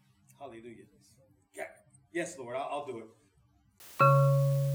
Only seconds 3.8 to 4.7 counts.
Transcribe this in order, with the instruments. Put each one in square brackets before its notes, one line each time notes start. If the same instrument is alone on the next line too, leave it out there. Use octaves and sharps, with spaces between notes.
[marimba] C#3 C#6